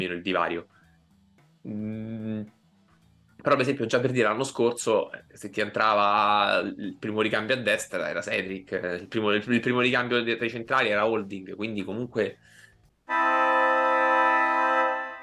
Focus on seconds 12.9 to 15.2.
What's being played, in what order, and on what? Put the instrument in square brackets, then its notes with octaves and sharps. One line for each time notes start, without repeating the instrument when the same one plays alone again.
[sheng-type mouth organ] C4 E4 C5 D#5 A5 B5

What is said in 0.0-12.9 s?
meno il divario. Mm, però, per esempio, già per dire l'anno scorso, se ti entrava il primo ricambio a destra era Cedric, il primo, il primo ricambio dei centrali era Holding, quindi comunque